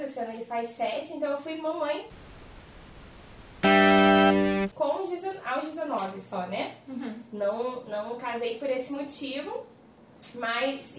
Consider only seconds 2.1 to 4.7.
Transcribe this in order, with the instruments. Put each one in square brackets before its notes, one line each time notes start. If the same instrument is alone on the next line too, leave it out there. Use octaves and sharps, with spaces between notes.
[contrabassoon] G2 [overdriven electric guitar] G3 [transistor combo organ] E5 G5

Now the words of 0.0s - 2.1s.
esse ano ele faz 7, então eu fui mamãe